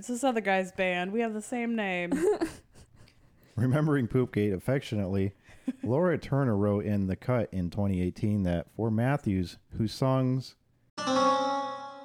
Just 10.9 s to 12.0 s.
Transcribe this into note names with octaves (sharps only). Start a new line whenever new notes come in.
D4
C4
C#4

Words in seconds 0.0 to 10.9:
It's this other guy's band. We have the same name. Remembering Poopgate affectionately, Laura Turner wrote in The Cut in 2018 that for Matthews, whose songs